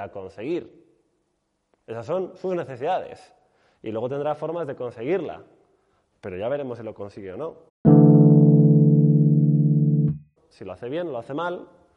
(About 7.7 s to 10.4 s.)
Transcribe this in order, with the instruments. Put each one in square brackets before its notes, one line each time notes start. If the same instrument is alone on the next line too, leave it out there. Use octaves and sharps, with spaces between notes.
[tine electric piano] D3 E3 A3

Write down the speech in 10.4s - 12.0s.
Si lo hace bien, lo hace mal,